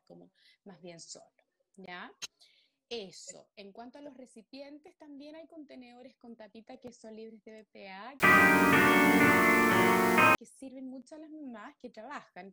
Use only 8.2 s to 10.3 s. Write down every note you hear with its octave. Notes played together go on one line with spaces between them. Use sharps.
F#2 D3 G3 A#3 D#4 G4
F#2 D3 G3 A#3 D4 F#4
A#2 F#3 A3 D4
A#2 F#3 A3
A2 A3 C4 D#4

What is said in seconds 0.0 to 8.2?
como más bien solo, ¿ya? Eso. En cuanto a los recipientes, también hay contenedores con tapita que son libres de BPA,